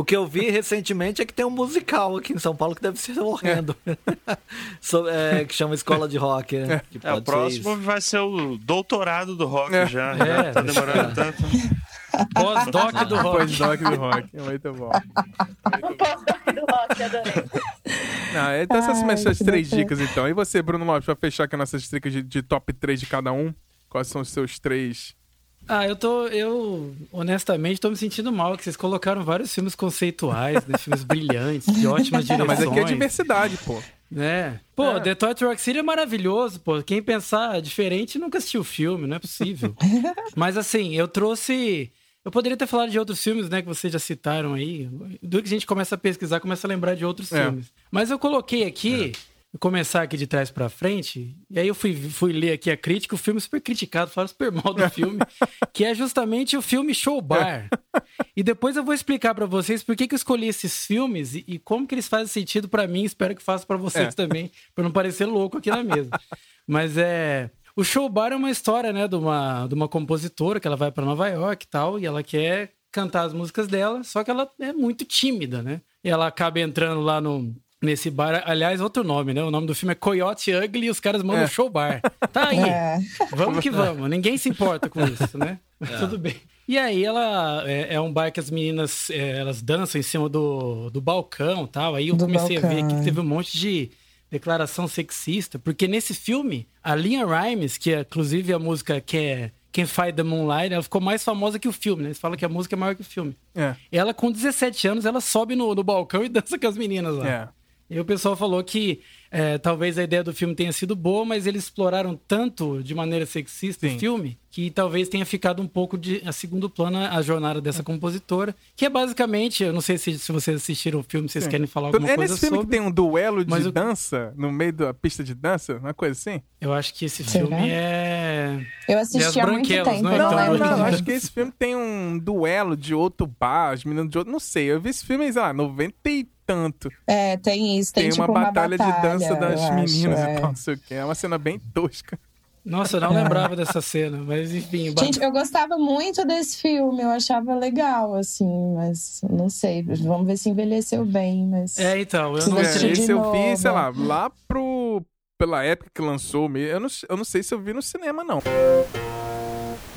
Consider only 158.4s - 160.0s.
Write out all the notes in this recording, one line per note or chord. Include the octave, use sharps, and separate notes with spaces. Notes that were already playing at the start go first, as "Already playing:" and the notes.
C3 F3 C4
A#2 A#3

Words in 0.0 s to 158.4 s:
O que eu vi recentemente é que tem um musical aqui em São Paulo que deve ser morrendo. É. so, é, que chama Escola de Rock. Né? É. é o próximo vai ser o doutorado do rock é. já. É, tá demorando tanto. Pós-doc do rock. Pós-doc do rock. Muito bom. Pós-doc do rock, adorei. Não, então essas Ai, essas três dicas então. E você, Bruno Lopes, pra fechar aqui nossas dicas de, de top 3 de cada um, quais são os seus três ah, eu tô. Eu, honestamente, tô me sentindo mal, que vocês colocaram vários filmes conceituais, né, filmes brilhantes, de ótimas direções. Não, mas aqui é diversidade, pô. Né? Pô, é. Detroit Rock City é maravilhoso, pô. Quem pensar diferente nunca assistiu o filme, não é possível. mas assim, eu trouxe. Eu poderia ter falado de outros filmes, né, que vocês já citaram aí. Do que a gente começa a pesquisar, começa a lembrar de outros é. filmes. Mas eu coloquei aqui. É começar aqui de trás para frente, e aí eu fui, fui ler aqui a crítica, o filme super criticado, fala super mal do filme, que é justamente o filme Show Bar. E depois eu vou explicar para vocês por que, que eu escolhi esses filmes e, e como que eles fazem sentido para mim, espero que faça para vocês é. também, para não parecer louco aqui na mesa. Mas é, o Show Bar é uma história, né, de uma, de uma compositora que ela vai para Nova York e tal, e ela quer cantar as músicas dela, só que ela é muito tímida, né? E ela acaba entrando lá no, nesse bar. Aliás, outro nome, né? O nome do filme é Coyote Ugly e os caras mandam é. show bar. Tá aí. É. Vamos que vamos. Ninguém se importa com isso, né? É. Tudo bem. E aí ela é, é, um bar que as meninas é, elas dançam em cima do, do balcão tal. Aí eu do comecei balcão. a ver que teve um monte de declaração sexista, porque nesse filme, a Liam Rimes, que é inclusive a música que é Quem Fight the Moonlight, ela ficou mais famosa que o filme, né? Eles falam que a música é maior que o filme. É. Ela, com 17 anos, ela sobe no, no balcão e dança com as meninas lá. É. E o pessoal falou que é, talvez a ideia do filme tenha sido boa, mas eles exploraram tanto de maneira sexista Sim. o filme que talvez tenha ficado um pouco de a segundo plano a jornada dessa compositora, que é basicamente, eu não sei se, se vocês assistiram o filme, vocês Sim. querem falar alguma é coisa sobre. É nesse filme que tem um duelo de dança no meio da pista de dança, uma coisa assim? Eu acho que esse filme é Eu assisti há muito tempo, não, não, então... não, não, acho que esse filme tem um duelo de outro bar, os meninos de outro, não sei, eu vi esse filme, sei lá, 90 e tanto. É, tem isso. Tem, tem uma, tipo, batalha uma, batalha de dança das meninas acho, e é. tal, não sei o que. É uma cena bem tosca. Nossa, eu não lembrava dessa cena, mas enfim. Gente, eu gostava muito desse filme, eu achava legal, assim, mas não sei. Vamos ver se envelheceu bem, mas. É, então, eu não sei. Esse eu vi, sei lá, lá pro. Pela época que lançou, eu não, eu não sei se eu vi no cinema, não,